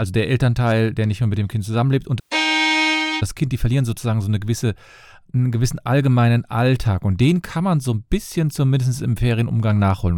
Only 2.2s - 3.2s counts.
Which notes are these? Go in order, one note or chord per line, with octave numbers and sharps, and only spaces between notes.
D#4 G5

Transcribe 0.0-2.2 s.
also der Elternteil, der nicht mehr mit dem Kind zusammenlebt, und